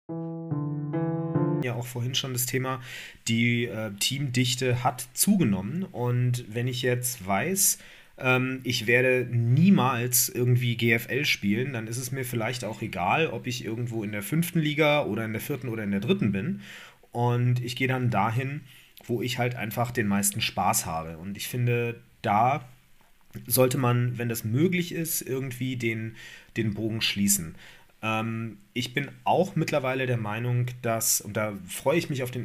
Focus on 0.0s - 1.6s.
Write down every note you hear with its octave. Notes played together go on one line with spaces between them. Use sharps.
E3
D3
E3
D3 F3